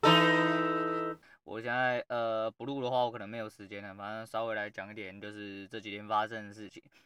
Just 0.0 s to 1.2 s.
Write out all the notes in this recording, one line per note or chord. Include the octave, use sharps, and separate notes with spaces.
E3 D#4 A4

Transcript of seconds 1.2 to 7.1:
我现在呃不录的话，我可能没有时间了。反正稍微来讲一点，就是这几天发生的事情。